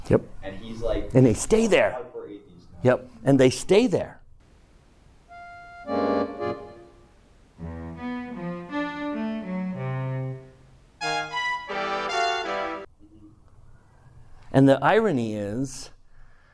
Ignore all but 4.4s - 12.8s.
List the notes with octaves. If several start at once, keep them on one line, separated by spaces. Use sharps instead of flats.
F5
G2 G#3 A#3 C#4 D5
F#2 A#2 F4 G#4 D5
E2
B3
F3
D4
A3
F#3
C3
D#3 F5 G#5
B5
E3 G3 B3 G4 A4 D5
F#4 G4 A4 F5
G3 B3 E4